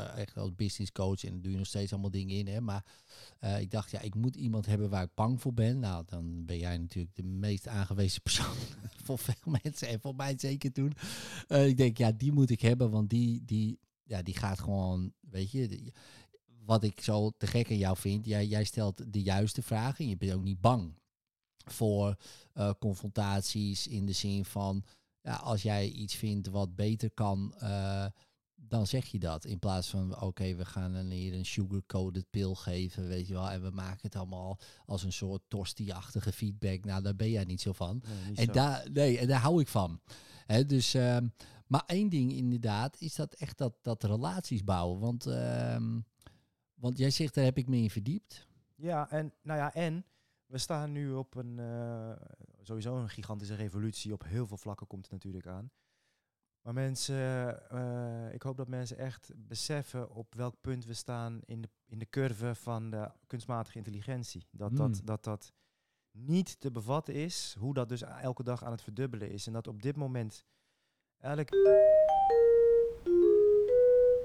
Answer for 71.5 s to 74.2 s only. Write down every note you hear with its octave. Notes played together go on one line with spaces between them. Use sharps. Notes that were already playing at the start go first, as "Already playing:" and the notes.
G4
D#5
G5
A#4
F4
G#4
B4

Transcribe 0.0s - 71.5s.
echt als business coach. En dan doe je nog steeds allemaal dingen in. Hè. Maar eh, ik dacht, ja, ik moet iemand hebben waar ik bang voor ben. Nou, dan ben jij natuurlijk de meest aangewezen persoon voor veel mensen. En voor mij zeker toen. Eh, ik denk, ja, die moet ik hebben. Want die, die, ja, die gaat gewoon, weet je... wat ik zo te gek aan jou vind, jij, jij stelt de juiste vragen. En je bent ook niet bang voor eh, confrontaties in de zin van ja, als jij iets vindt wat beter kan, eh, dan zeg je dat. In plaats van oké, we gaan een, hier een sugar-coated pil geven, weet je wel. En we maken het allemaal als een soort tosti-achtige feedback. Nou, daar ben jij niet zo van. Nee, niet En zo. daar, nee, en daar hou ik van. Hè, dus, ehm, maar één ding inderdaad, is dat echt dat, dat relaties bouwen. Want, ehm, want jij zegt, daar heb ik me in verdiept. Ja, en nou ja, en we staan nu op een eh, sowieso een gigantische revolutie. Op heel veel vlakken komt het natuurlijk aan. Maar mensen, eh, ik hoop dat mensen echt beseffen op welk punt we staan in de, in de curve van de kunstmatige intelligentie. Dat, dat, Hmm. dat dat niet te bevatten is, hoe dat dus elke dag aan het verdubbelen is. En dat op dit moment elk